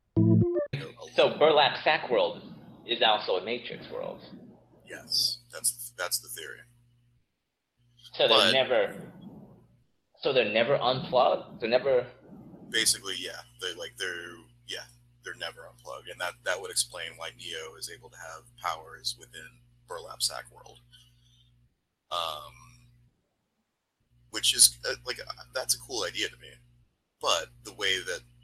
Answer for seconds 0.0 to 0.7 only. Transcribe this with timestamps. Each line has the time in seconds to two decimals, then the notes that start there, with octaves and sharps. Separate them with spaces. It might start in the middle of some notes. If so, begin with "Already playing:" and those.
0.17 A2 F3 A3 E4
0.41 F4
0.55 D5